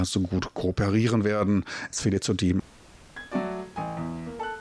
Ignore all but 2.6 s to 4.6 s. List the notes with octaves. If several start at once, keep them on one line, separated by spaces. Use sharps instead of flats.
G#6
F#3 A3 F#4 D5
A1 G#5
E2
A#3
A4 F#6